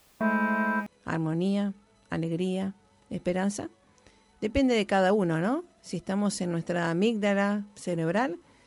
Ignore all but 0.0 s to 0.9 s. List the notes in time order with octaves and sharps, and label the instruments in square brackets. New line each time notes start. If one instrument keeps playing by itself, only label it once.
[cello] G#3 [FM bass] A3 [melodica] E4 C5